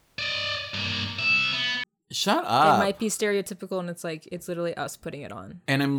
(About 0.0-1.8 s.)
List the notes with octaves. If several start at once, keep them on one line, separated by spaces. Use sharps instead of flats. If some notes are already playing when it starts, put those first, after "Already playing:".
D5 D#5
G2 A#3
C2 E5
B3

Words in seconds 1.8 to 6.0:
Shut up. It might be stereotypical, and it's like it's literally us putting it on." and I'm